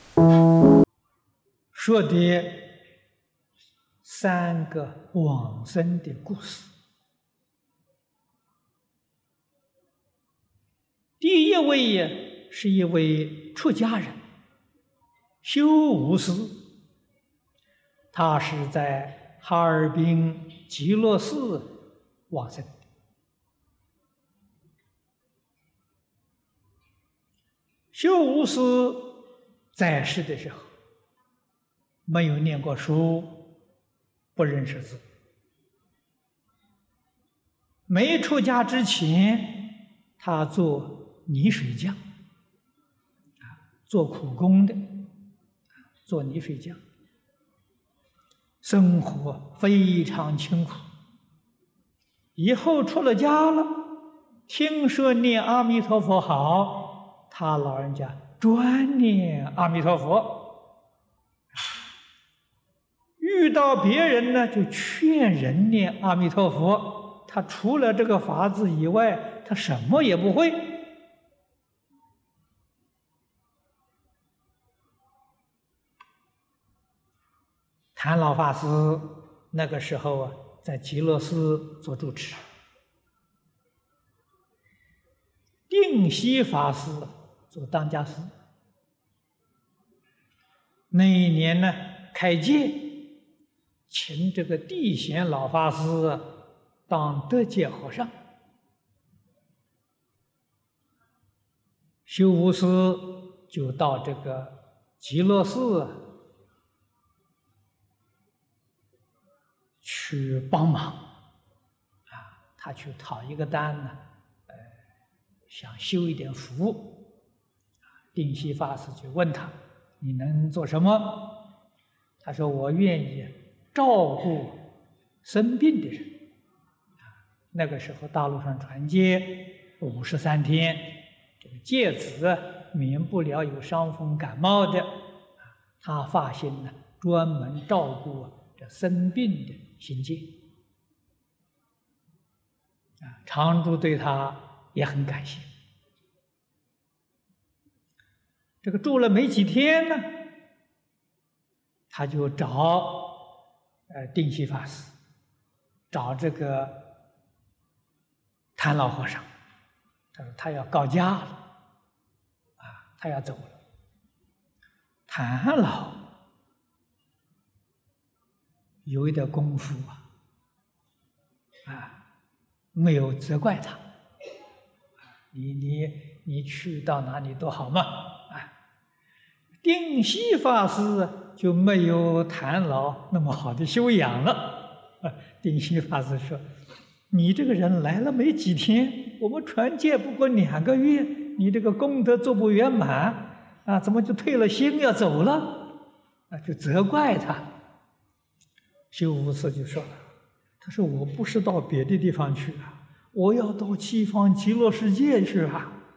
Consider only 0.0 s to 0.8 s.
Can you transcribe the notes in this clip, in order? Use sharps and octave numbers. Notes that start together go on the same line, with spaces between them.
E3
G#3 C#4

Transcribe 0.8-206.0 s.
说的三个往生的故事。第一位呀，是一位出家人，修无师。他是在哈尔滨极乐寺往生的。修无师在世的时候，没有念过书，不认识字。没出家之前，他做泥水匠，啊，做苦工的，做泥水匠。生活非常清苦。以后出了家了，听说念阿弥陀佛好，他老人家专念阿弥陀佛。遇到别人呢，就劝人念阿弥陀佛。他除了这个法子以外，他什么也不会。谭老法师那个时候啊，在极乐寺做主持；定西法师做当家师。那一年呢，开戒，请这个地贤老法师当德界和尚，修无师就到这个极乐寺。去帮忙，啊，他去讨一个单呢，呃，想修一点福，定西法师就问他：“你能做什么？”他说：“我愿意照顾生病的人。”啊，那个时候大陆上传戒五十三天，这个戒子免不了有伤风感冒的，啊，他发心呢，专门照顾这生病的。心境啊，常住对他也很感谢。这个住了没几天呢，他就找呃定西法师找这个谭老和尚，他说他要告假了，啊，他要走了。谭老有一点功夫啊，啊，没有责怪他，你你你去到哪里都好嘛，啊，定西法师就没有谭老那么好的修养了，啊，定西法师说，你这个人来了没几天，我们传戒不过两个月，你这个功德做不圆满。啊，怎么就退了心要走了？啊，就责怪他。修无次就说了：“他说我不是到别的地方去啊，我要到西方极乐世界去啊！”